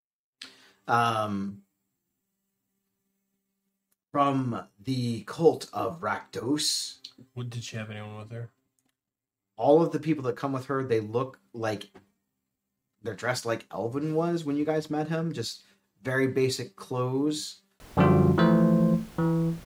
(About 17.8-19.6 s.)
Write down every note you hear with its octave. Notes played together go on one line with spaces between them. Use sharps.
F#2 D3 F3 G3 F4 F#4
E3 F3 A3 C5
E3